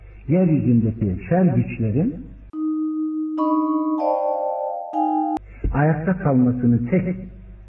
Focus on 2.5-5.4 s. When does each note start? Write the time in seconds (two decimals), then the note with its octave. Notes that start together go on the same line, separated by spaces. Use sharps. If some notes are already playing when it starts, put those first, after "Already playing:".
2.53 D#4
3.37 D4 D#4 D#5 B5 C#6
3.98 C5 D5 D#5 F5 G5 A5
4.93 D#4 F5 G5 G#5